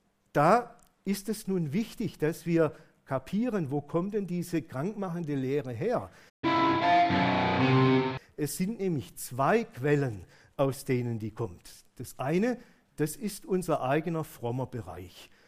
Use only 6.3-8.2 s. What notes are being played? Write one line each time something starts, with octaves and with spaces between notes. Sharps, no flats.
C#2 E4
F5 A5
F#2 B2
C3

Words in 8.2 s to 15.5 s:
Es sind nämlich zwei Quellen, aus denen die kommt. Das eine, das ist unser eigener frommer Bereich.